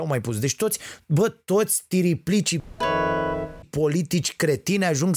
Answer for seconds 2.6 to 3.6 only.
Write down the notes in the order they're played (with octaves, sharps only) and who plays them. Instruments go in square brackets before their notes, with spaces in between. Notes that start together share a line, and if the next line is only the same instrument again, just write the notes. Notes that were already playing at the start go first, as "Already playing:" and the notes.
[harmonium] F2 D#3 E5 [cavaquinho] B4 C#5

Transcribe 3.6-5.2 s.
politici cretini ajung